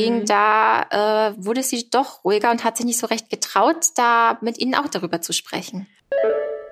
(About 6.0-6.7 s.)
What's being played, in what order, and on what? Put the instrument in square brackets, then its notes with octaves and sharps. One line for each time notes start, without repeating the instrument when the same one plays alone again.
[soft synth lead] C#5
E5
A4
D5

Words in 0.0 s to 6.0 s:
ging, da äh, wurde sie doch ruhiger und hat sich nicht so recht getraut, da mit ihnen auch darüber zu sprechen.